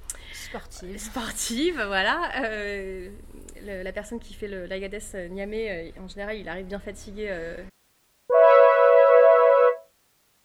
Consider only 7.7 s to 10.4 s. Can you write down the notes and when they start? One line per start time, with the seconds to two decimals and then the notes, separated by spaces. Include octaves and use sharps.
8.30 B4 C#5 E5